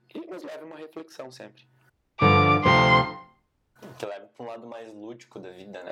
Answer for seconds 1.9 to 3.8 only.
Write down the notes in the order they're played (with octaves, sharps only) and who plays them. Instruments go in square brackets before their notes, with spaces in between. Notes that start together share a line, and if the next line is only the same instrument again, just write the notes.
[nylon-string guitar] G2 D3 F3 [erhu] D6
[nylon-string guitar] D2 C3 F3 C4 [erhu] C6